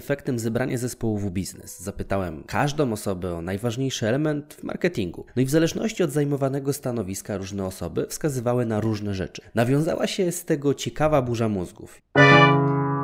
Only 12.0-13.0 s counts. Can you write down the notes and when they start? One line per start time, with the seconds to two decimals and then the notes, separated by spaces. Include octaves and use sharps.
12.15 C#3 B4 D5
12.31 E3